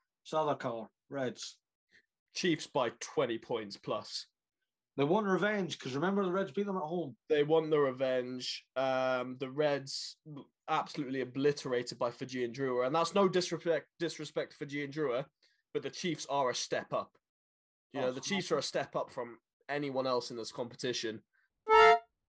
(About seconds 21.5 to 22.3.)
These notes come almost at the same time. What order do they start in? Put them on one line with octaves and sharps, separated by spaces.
A4 A#5 F5